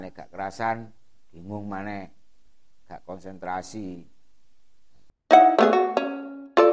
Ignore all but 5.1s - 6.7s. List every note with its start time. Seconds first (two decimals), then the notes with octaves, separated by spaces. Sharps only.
5.31 D#4 E4 F#5
5.58 A3 B3 G#4
5.73 F#4
5.97 C#4
6.57 F4 A4 D5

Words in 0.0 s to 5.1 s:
lek gak kerasan bingung mana gak konsentrasi.